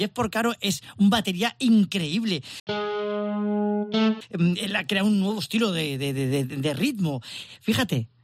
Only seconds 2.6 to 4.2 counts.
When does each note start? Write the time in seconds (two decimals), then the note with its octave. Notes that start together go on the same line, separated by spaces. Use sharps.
2.69 G#3
3.94 A3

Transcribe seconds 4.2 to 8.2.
Mm, Él ha creado un nuevo estilo de, de- de- de- de ritmo. Fíjate.